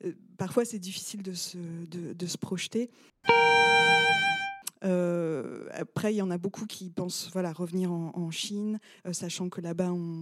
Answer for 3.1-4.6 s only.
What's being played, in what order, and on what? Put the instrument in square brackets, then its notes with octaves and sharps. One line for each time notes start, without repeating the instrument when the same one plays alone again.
[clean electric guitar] A#4 [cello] G5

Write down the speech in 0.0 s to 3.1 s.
parfois c'est difficile de se de, de se projeter.